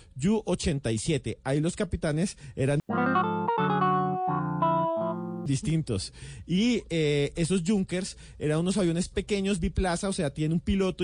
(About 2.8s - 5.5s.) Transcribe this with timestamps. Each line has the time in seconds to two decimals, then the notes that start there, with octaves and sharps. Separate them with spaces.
2.89 G#2 A#3
2.93 F3 B3
3.06 C4
3.15 F#4
3.24 A4
3.48 A#4
3.58 F#2 D3 F#3 A4
3.70 G#4
3.81 F#4
4.27 F2 D3 F3
4.62 E4
4.97 A2 F3